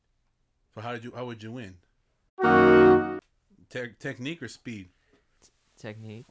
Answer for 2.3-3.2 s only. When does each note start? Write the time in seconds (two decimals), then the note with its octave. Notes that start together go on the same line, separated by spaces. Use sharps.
2.40 F#2 D#3 A#3 D#4 F#4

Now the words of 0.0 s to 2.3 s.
So how did you? How would you win?